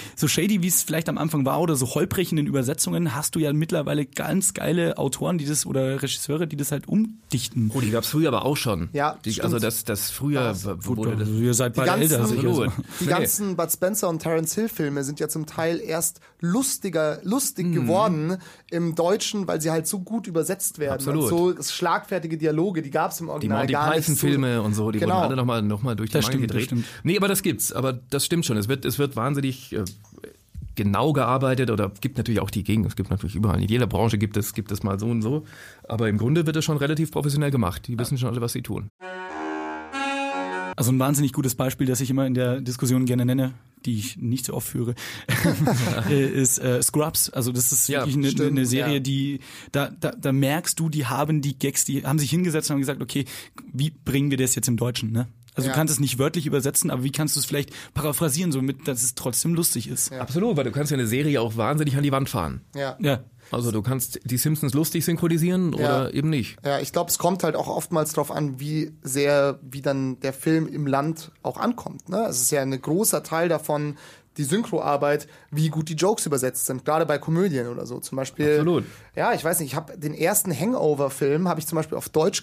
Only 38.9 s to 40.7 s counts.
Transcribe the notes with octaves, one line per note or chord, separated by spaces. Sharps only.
F#3
D#2
C#4
F#2
F#3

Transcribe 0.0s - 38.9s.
so shady, wie es vielleicht am Anfang war oder so holprig in den Übersetzungen, hast du ja mittlerweile ganz geile Autoren, die das oder Regisseure, die das halt umdichten. oh, die gab's früher aber auch schon. Ja, die, stimmt. also das, das früher wo wurde das. Ihr seid beide ganzen- älter. sicher. Absolut. Die Nee. ganzen Bud Spencer und Terence Hill Filme sind ja zum Teil erst lustiger, lustig Mhm. geworden im Deutschen, weil sie halt so gut übersetzt werden. Absolut. Und so schlagfertige Dialoge, die gab's im Die Original Monty gar nicht. Python Filme und so, die Genau. wurden alle nochmal noch mal durch die Das Mangel stimmt, das gedreht. stimmt. Nee, aber das gibt's. Aber das stimmt schon. Es wird, es wird wahnsinnig äh, genau gearbeitet oder gibt natürlich auch die Gegen. Es gibt natürlich überall. In jeder Branche gibt es, gibt es mal so und so. Aber im Grunde wird es schon relativ professionell gemacht. Die wissen schon alle, was sie tun.